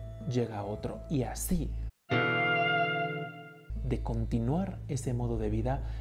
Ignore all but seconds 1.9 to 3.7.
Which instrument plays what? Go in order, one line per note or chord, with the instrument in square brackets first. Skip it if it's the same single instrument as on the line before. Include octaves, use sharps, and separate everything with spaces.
[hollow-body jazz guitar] B2 D3 E3 [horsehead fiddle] F5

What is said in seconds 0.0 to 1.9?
llega otro. Y así